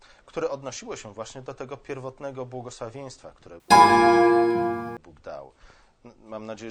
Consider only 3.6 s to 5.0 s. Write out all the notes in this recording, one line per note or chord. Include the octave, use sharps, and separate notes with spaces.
A#2 A#3 E4 F4 G#5 B5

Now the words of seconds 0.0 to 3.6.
które odnosiło się właśnie do tego pierwotnego błogosławieństwa, które